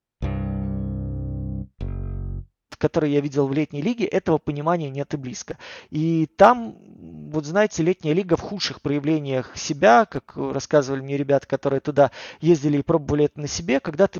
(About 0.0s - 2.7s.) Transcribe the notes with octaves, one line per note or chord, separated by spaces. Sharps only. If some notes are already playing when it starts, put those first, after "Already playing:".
C2 G2
F#1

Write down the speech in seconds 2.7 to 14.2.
которые я видел в летней лиге, этого понимания нет и близко. И там, вот знаете, летняя лига в худших проявлениях себя, как рассказывали мне ребята, которые туда ездили и пробовали это на себе, когда ты